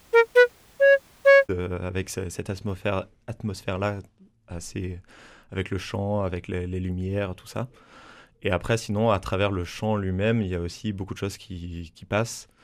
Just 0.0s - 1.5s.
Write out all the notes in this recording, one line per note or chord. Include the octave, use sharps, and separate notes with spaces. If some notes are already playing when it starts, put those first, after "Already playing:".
A#4
B4
C#5
C#5